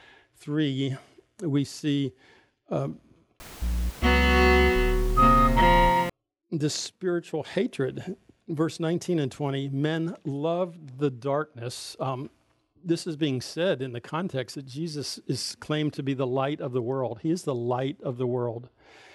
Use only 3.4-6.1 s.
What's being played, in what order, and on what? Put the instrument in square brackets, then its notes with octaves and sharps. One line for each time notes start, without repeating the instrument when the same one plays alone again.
[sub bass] A#1
[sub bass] C#2 [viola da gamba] F#3 B3 F#4
[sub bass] D#1
[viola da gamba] C3 A#3 [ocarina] D#6
[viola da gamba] F3 [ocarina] A#5